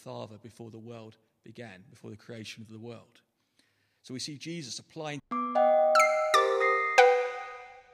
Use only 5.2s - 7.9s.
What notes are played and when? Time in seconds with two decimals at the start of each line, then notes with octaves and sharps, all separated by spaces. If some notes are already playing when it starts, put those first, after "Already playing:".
5.31 B3 D6
5.55 D#5 F#5 G5
5.95 E6 C7
6.34 G4 A#4 C5 D6 A6
6.61 D#6 A#6 C7
6.98 B4 F#5 G5